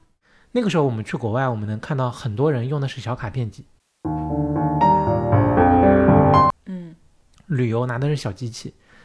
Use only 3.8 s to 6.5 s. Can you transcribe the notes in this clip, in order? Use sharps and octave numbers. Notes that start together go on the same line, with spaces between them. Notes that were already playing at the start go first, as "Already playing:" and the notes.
D#2
D3
D#2
G3 A#5
A#2
A#1
F2
G3
G1
C6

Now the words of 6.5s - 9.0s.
嗯旅游拿的是小机器，